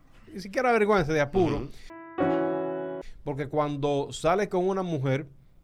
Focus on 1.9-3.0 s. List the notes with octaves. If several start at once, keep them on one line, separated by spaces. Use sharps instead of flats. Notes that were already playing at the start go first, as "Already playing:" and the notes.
Already playing: E4
E3 C#4 F#4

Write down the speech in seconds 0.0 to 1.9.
ni siquiera vergüenza, de apuro,